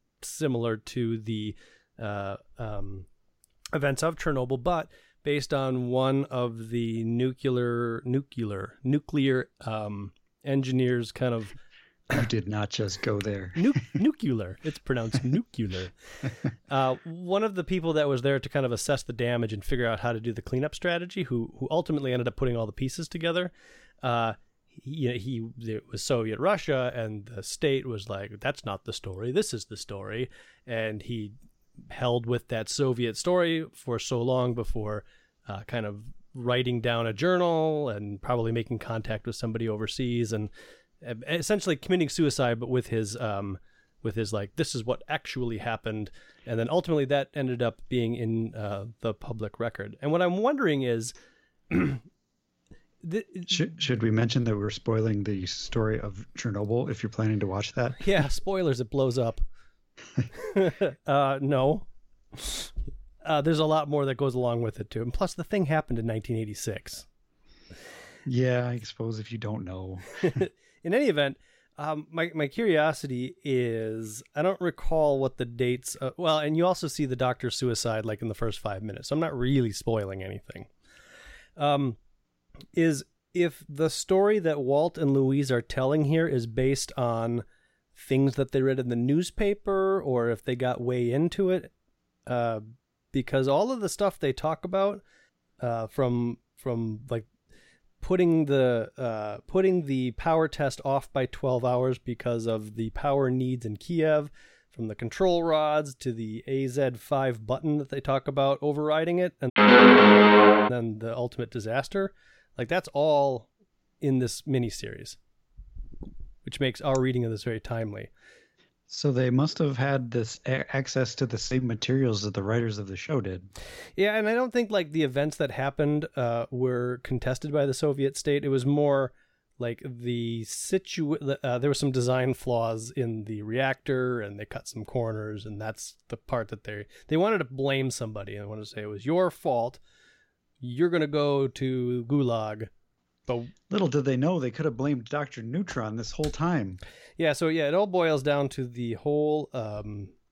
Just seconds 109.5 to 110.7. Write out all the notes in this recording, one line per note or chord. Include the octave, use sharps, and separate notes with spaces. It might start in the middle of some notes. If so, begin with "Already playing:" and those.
G#2
B2
G#2
A2
G#2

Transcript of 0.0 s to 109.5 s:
similar to the uh, um, events of Chernobyl, but based on one of the nuclear nuclear nuclear um, engineers kind of you did not just go there. Nu- nuclear. It's pronounced nuclear. Uh, one of the people that was there to kind of assess the damage and figure out how to do the cleanup strategy, who who ultimately ended up putting all the pieces together. Uh, he, he it was Soviet Russia, and the state was like, "That's not the story. This is the story." And he held with that Soviet story for so long before uh, kind of writing down a journal and probably making contact with somebody overseas and essentially committing suicide, but with his um, with his like this is what actually happened, and then ultimately that ended up being in uh, the public record. And what I'm wondering is. The, should, should we mention that we're spoiling the story of Chernobyl if you're planning to watch that? Yeah, spoilers. It blows up. uh, no, uh, there's a lot more that goes along with it too. And plus, the thing happened in 1986. Yeah, I suppose if you don't know. in any event, um, my my curiosity is I don't recall what the dates. Uh, well, and you also see the doctor's suicide like in the first five minutes. So I'm not really spoiling anything. Um, is if the story that Walt and Louise are telling here is based on things that they read in the newspaper, or if they got way into it, uh, because all of the stuff they talk about uh, from from like putting the uh, putting the power test off by 12 hours because of the power needs in Kiev, from the control rods to the AZ5 button that they talk about overriding it, and